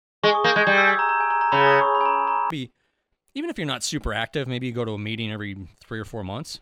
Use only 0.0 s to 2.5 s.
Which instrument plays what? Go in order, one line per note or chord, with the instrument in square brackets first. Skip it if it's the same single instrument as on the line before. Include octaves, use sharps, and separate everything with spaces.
[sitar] G#3 [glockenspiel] C#6
[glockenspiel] D#6
[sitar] A#3 [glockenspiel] G6
[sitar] G#3 [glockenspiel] G#6
[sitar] G3 [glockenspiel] G6
[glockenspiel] E6
G#5
A#5
A#5
G#5
A#5
A#5
[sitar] C#3 [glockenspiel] B5
[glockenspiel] D#6
C#6
B5
G#5
A#5
A#5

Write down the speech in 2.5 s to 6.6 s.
be even if you're not super active, maybe you go to a meeting every three or four months,